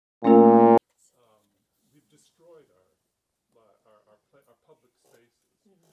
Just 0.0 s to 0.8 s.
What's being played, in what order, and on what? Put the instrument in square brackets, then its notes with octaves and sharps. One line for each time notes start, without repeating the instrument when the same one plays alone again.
[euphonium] A#2 [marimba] A3 C#4 F4 A#4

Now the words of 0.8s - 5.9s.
um, we've destroyed our, li- our, our, our public spaces.